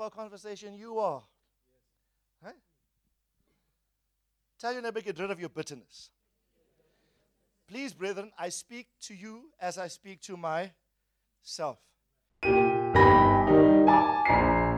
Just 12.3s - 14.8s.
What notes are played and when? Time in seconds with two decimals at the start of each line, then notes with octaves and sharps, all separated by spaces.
12.43 A#2 G4 D#7
12.94 G1 D#3 G4 G#5 B5 A#6
13.47 D#3 G3 D#4
13.87 G#5 A5 D6
14.25 A#1 A#5 C7